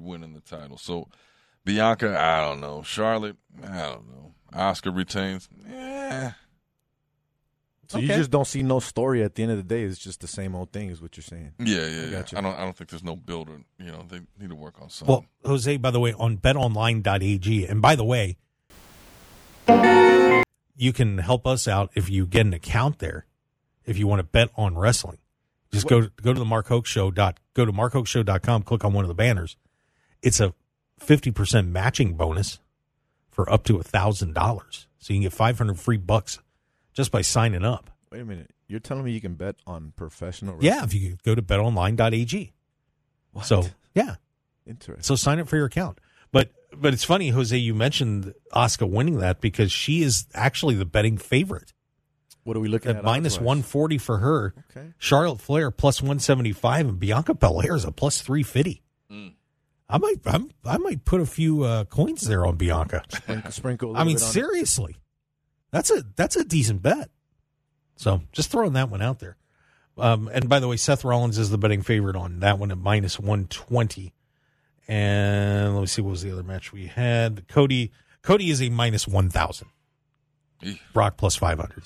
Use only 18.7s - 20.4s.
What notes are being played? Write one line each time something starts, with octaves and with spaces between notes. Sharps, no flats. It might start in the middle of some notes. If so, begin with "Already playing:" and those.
G2 A#3
F#4 A#4 A5
C4
A#2 D#3 C6